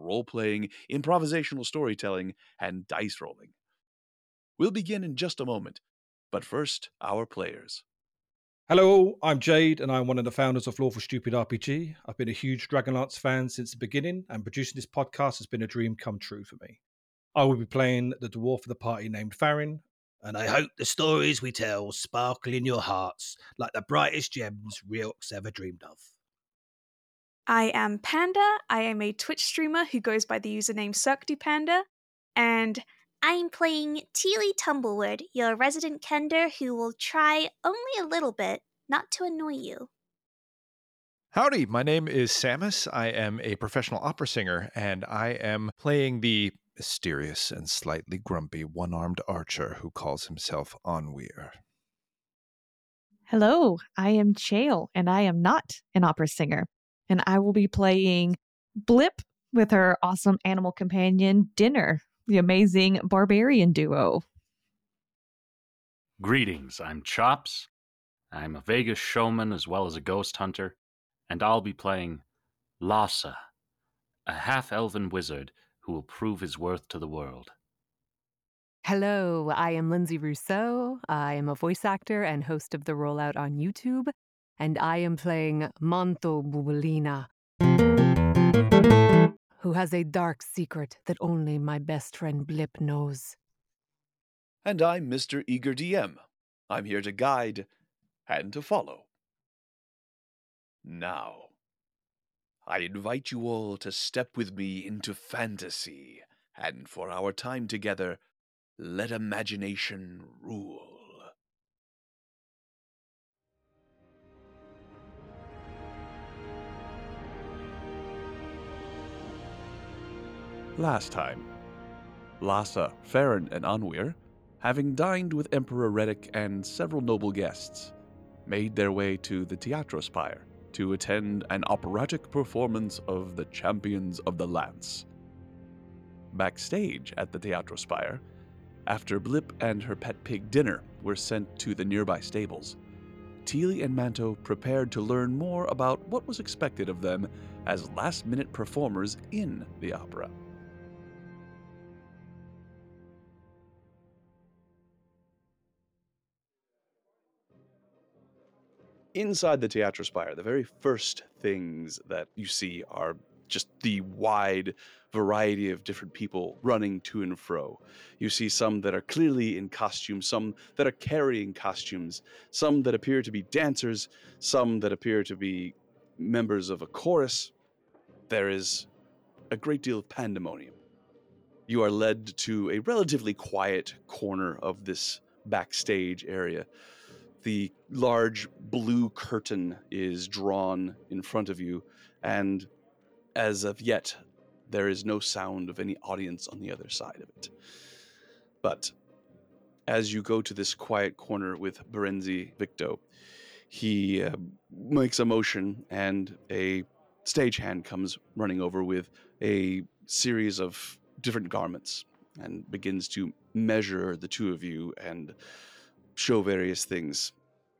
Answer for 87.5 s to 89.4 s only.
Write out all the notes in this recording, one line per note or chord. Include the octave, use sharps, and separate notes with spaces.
C3 F3
E2 A#3
C3 F3
E2
C3 F3
A2 A#3
E3 G3 A3
A#3
A2 A3
E3 G3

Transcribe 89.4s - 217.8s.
who has a dark secret that only my best friend Blip knows. And I'm Mr. Eager DM. I'm here to guide and to follow. Now, I invite you all to step with me into fantasy, and for our time together, let imagination rule. Last time, Lhasa, Farin, and Onweir having dined with Emperor Reddick and several noble guests, made their way to the Teatrospire to attend an operatic performance of The Champions of the Lance. Backstage at the Teatrospire, after Blip and her pet pig dinner were sent to the nearby stables, Teely and Manto prepared to learn more about what was expected of them as last minute performers in the opera. Inside the Teatrospire, the very first things that you see are just the wide variety of different people running to and fro. You see some that are clearly in costume, some that are carrying costumes, some that appear to be dancers, some that appear to be members of a chorus. There is a great deal of pandemonium. You are led to a relatively quiet corner of this backstage area the large blue curtain is drawn in front of you, and as of yet, there is no sound of any audience on the other side of it. But as you go to this quiet corner with Berenzi Victo, he uh, makes a motion, and a stagehand comes running over with a series of different garments and begins to measure the two of you and show various things.